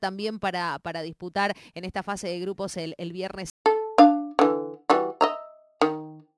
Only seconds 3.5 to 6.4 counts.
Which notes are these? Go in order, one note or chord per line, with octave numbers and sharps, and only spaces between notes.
A4
D4 F5
D3 E3
E3 G3 F#4
D#5 E5 A#5
D#3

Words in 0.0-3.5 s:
también para, para disputar en esta fase de grupos el, viernes